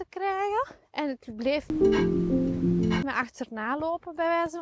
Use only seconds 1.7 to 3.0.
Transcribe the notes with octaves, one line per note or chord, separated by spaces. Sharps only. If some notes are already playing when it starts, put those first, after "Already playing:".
Already playing: D#4
A3 G4
F3
F3
C4
C4
F3
A3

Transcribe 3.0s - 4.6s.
me achterna lopen, bij wijze